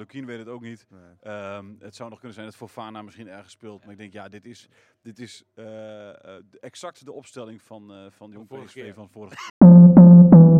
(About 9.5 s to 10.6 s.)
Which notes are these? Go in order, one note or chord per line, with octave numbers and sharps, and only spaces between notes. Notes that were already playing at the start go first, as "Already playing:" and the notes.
F3
F3
E3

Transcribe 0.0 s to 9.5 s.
Lukien weet het ook niet. Nee. Um, het zou nog kunnen zijn dat Fofana misschien ergens speelt. Maar ik denk ja, dit is, dit is exact de opstelling van, van Jong PSV keer. van vorige